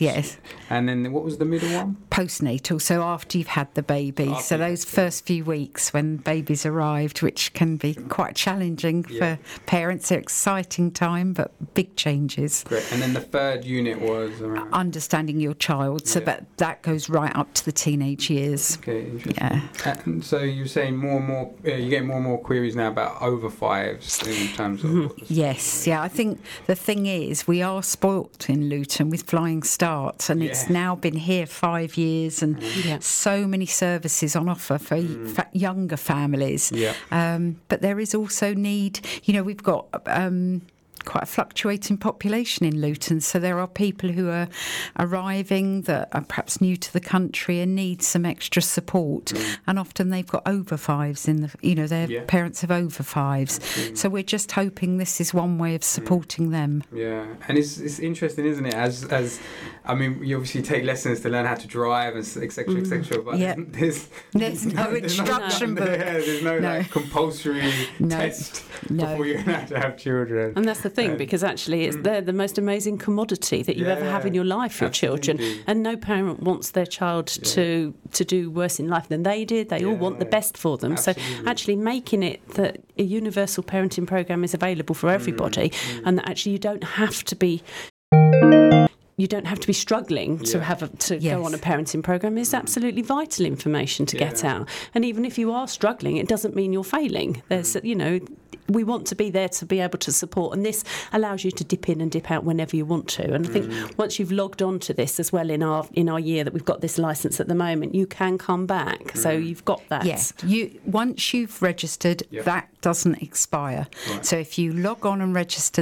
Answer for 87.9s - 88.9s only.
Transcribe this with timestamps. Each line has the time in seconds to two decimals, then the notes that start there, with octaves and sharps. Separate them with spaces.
88.12 D#3 A#4
88.33 C5
88.42 A#3 D#4
88.52 D#5
88.71 D#3 F5